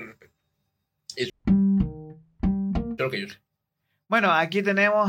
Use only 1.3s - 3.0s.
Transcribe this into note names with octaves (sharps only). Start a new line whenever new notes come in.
G3
D#3
G3
A#3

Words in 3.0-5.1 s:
lo que yo sé. Bueno, aquí tenemos